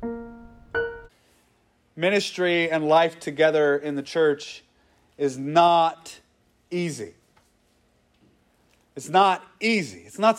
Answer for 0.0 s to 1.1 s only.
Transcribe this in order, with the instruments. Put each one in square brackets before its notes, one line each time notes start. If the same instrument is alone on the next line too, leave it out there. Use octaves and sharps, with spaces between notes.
[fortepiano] A#3
A#4 F#6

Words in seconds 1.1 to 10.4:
Ministry and life together in the church is not easy. It's not easy. It's not